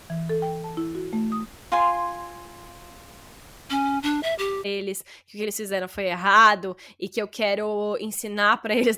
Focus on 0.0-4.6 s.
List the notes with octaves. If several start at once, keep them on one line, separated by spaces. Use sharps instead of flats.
E3
A4
G5
A5
E4
F#4
A3
D#6
F4 G#5 C6
C#4
D4
E5
G4